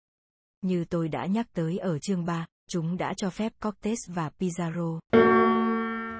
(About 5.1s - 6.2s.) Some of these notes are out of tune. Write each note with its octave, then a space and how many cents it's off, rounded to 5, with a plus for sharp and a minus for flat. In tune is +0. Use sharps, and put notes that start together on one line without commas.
A3 +45 F#4 +0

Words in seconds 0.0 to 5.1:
Như tôi đã nhắc tới ở chương 3, chúng đã cho phép Cortes và Pizarro,